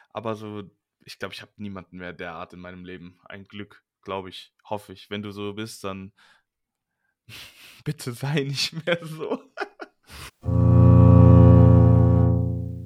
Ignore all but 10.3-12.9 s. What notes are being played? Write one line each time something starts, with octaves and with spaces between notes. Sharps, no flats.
F2 A#2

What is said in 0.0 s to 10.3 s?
Aber so, ich glaube, ich habe niemanden mehr derart in meinem Leben. Ein Glück, glaube ich, hoffe ich. Wenn du so bist, dann bitte sei nicht mehr so.